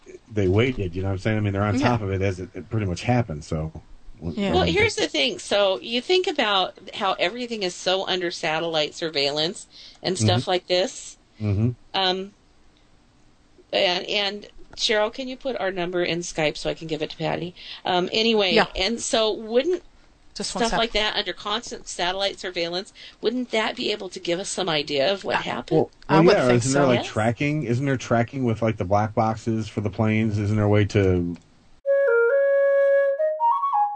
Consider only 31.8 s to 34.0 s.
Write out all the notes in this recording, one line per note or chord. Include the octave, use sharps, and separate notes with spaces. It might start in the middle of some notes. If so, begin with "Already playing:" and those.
C#5
A#4
C#5
D#5
A#5
C#6
C#6
G#5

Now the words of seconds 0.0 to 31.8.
They waited. You know what I'm saying? I mean, they're on Yeah. top of it as it, it pretty much happened. So. Well, here's the thing. So you think about how everything is so under satellite surveillance and stuff Mhm. like this. Mm-hmm. Um, and, and Cheryl, can you put our number in Skype so I can give it to Patty? Um, anyway, Yeah. and so wouldn't Just stuff sec. like that under constant satellite surveillance, wouldn't that be able to give us some idea of what happened? Well, yeah, isn't there like tracking? Isn't there tracking with like the black boxes for the planes? Isn't there a way to,